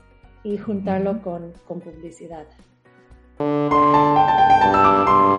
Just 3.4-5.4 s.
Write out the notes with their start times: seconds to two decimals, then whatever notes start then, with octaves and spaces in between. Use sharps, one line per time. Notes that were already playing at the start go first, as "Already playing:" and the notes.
Already playing: D3
3.71 D3 C6
3.94 A5
4.16 G5
4.28 A5
4.38 G5
4.50 G5
4.61 G2 A5
4.74 E6
4.84 D6
5.06 G2 C6